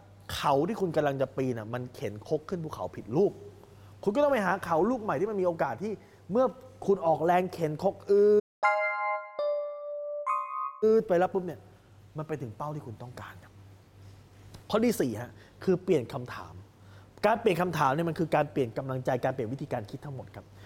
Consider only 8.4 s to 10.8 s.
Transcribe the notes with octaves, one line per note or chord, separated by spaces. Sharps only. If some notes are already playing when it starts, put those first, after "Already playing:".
D#5 G#5 C6 F6 C7
D5
C6 C#6 D#6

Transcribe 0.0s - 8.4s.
เขาที่คุณกำลังจะปีนอะมันเข็นคกขึ้นภูเขาผิดลูกคุณก็ต้องไปหาเขาลูกใหม่ที่มันมีโอกาสที่เมื่อคุณออกแรงเข็นคกอื